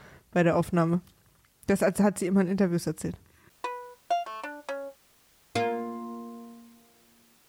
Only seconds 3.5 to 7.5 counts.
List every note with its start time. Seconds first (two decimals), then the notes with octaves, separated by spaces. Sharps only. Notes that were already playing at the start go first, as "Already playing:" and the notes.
3.64 B4
4.10 F5
4.26 A3
4.43 D4
4.69 C#4
5.55 A#3 F4